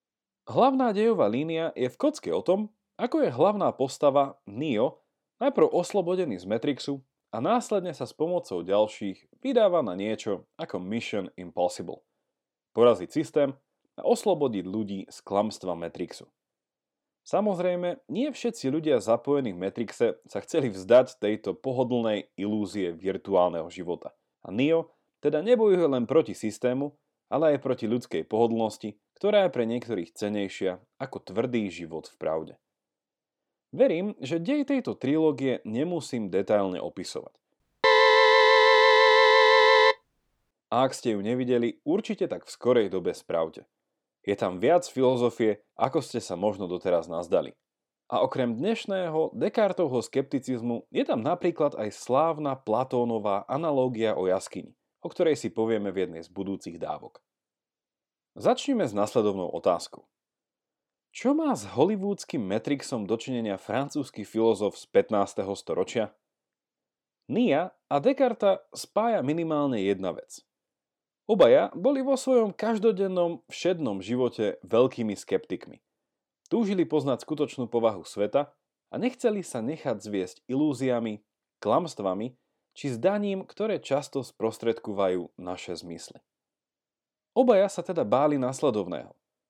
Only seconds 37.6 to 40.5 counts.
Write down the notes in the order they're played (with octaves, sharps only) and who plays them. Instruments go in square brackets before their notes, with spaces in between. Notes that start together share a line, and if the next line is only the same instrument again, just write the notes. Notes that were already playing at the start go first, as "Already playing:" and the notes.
[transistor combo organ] A4 C5 B5